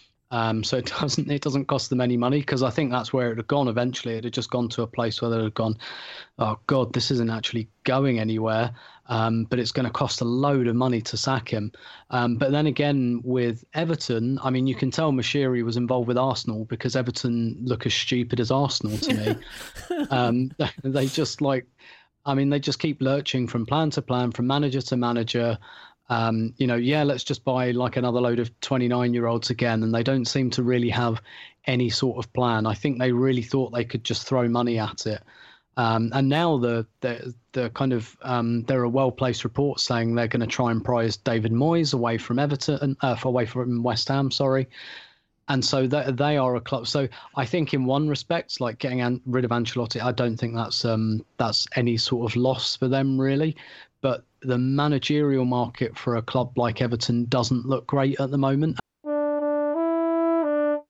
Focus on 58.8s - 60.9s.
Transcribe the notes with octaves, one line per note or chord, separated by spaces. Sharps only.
D4
D4
E4
D4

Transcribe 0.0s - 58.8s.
Um, so it doesn't it doesn't cost them any money because I think that's where it had gone eventually. It had just gone to a place where they had gone, oh god, this isn't actually going anywhere. Um, but it's going to cost a load of money to sack him. Um, but then again, with Everton, I mean, you can tell Moshiri was involved with Arsenal because Everton look as stupid as Arsenal to me. Um, they just like, I mean, they just keep lurching from plan to plan, from manager to manager um, you know, yeah, let's just buy like another load of 29 year olds again. And they don't seem to really have any sort of plan. I think they really thought they could just throw money at it. Um, and now the, the, the kind of, um, there are well placed reports saying they're going to try and prize David Moyes away from Everton, uh, away from West Ham, sorry. And so they, they are a club. So I think in one respect, like getting an, rid of Ancelotti, I don't think that's um, that's any sort of loss for them really. But the managerial market for a club like Everton doesn't look great at the moment,